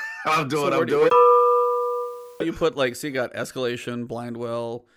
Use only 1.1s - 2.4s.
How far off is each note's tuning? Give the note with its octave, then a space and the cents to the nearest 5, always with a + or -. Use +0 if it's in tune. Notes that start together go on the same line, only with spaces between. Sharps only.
B4 -30 B5 +0 D6 +30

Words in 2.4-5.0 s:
do you put like? So you got escalation, blindwell.